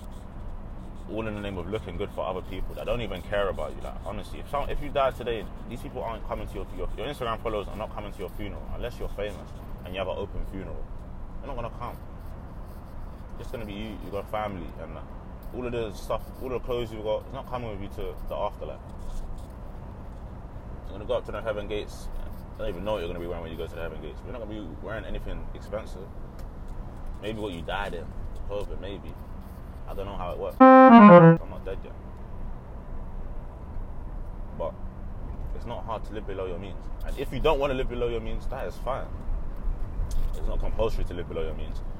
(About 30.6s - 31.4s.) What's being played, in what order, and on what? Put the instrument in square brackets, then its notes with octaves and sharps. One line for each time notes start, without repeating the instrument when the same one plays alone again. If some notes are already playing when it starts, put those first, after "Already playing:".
Already playing: [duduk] C4
A#3
G#3
F3
E3